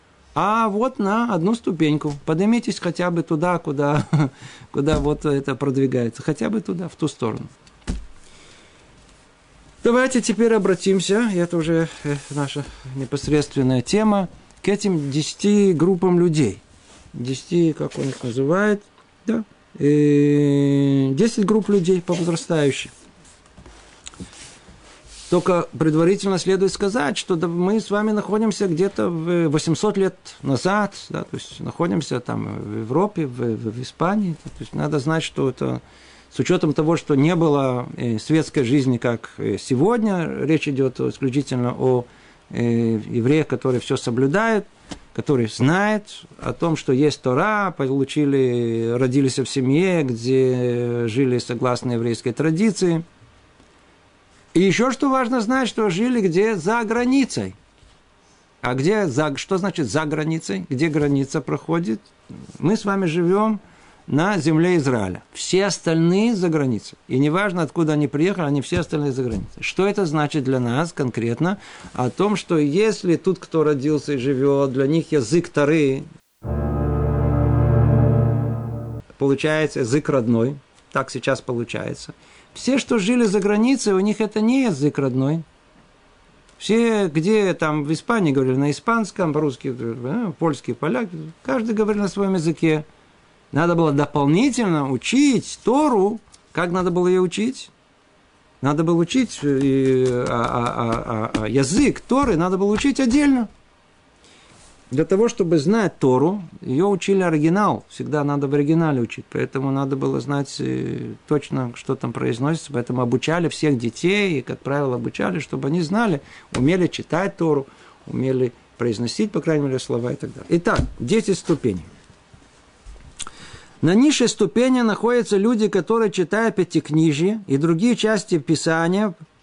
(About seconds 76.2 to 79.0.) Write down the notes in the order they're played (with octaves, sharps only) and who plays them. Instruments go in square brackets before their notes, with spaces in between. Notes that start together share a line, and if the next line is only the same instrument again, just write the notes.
[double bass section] D2 A#2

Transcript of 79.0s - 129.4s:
получается язык родной. Так сейчас получается. Все, что жили за границей, у них это не язык родной. Все, где там в Испании говорили на испанском, по-русски, э, польский, поляк, каждый говорил на своем языке. Надо было дополнительно учить Тору. Как надо было ее учить? Надо было учить и, а, а, а, а, язык Торы, надо было учить отдельно. Для того, чтобы знать Тору, ее учили оригинал. Всегда надо в оригинале учить. Поэтому надо было знать э, точно, что там произносится. Поэтому обучали всех детей, и, как правило, обучали, чтобы они знали, умели читать Тору, умели произносить, по крайней мере, слова и так далее. Итак, 10 ступеней. На низшей ступени находятся люди, которые читают пятикнижие и другие части Писания,